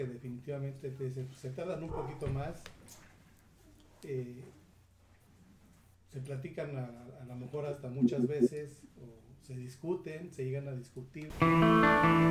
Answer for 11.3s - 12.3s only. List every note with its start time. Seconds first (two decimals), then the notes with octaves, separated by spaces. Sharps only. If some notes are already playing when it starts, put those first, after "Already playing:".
11.42 E3
11.62 A3
11.83 D4
12.03 E3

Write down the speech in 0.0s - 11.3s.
definitivamente te- se, se tardan un poquito más. eh, se platican a, a lo mejor hasta muchas veces o se discuten, se llegan a discutir